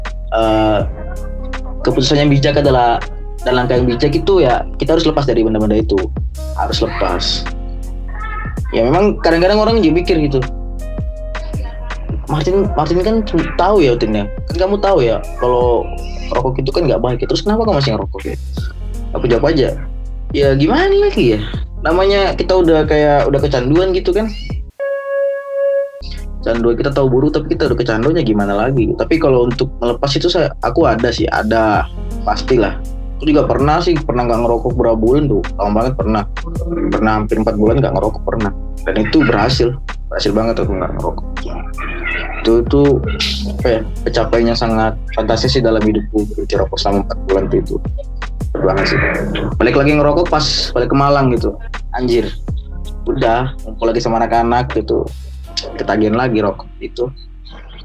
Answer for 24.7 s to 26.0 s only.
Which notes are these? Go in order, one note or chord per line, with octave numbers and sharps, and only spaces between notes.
C#5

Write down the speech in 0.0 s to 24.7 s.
uh, keputusan yang bijak adalah dan langkah yang bijak itu ya kita harus lepas dari benda-benda itu. Harus lepas. Ya memang kadang-kadang orang juga mikir gitu. Martin Martin kan tahu ya Tin ya kan kamu tahu ya kalau rokok itu kan nggak baik. Terus kenapa kamu masih ngerokok ya? Aku jawab aja? Ya gimana lagi ya namanya kita udah kayak udah kecanduan gitu kan.